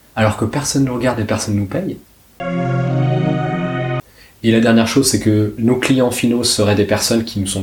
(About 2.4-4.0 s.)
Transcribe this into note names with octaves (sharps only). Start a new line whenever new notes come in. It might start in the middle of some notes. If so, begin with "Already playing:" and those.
Already playing: C3 F3 C#5 F5
C3 D#3 F#3 D#5 F#5
C3 F3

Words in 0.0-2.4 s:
alors que personne ne nous regarde et personne ne nous paye.